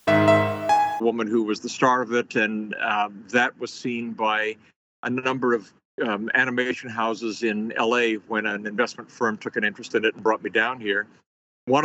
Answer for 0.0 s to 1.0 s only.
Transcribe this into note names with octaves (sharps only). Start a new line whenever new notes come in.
G#2 D#3 E5
E5
G#5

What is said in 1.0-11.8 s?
woman who was the star of it, and uh, that was seen by a number of um, animation houses in LA when an investment firm took an interest in it and brought me down here. One